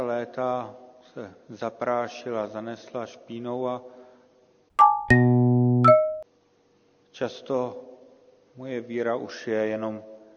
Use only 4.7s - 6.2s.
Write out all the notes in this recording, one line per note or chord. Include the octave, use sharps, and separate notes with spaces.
G#5 A5 D6
B2 A#6
D#5 E6